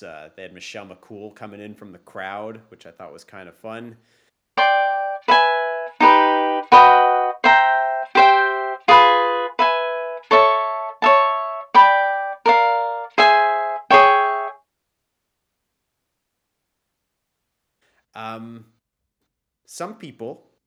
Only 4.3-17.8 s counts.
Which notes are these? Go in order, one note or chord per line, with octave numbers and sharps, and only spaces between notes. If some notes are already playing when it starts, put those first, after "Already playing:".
D5 G5 C6
B4 E5 G#5
D#4 G4 B4
F#4 B4 D#5 G5
C5 E5 G5 A#5
G4 C5 E5 G5
F4 G#4 B4
B4 E5 G#5
A4 C#5 E5 A5
C#5 E5 A5
D5 G5 B5
A#4 D5 F5
G#4 C5 E5 G#5
G#4 C#5 E5 G5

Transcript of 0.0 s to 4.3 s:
Uh, they had Michelle McCool coming in from the crowd, which I thought was kind of fun.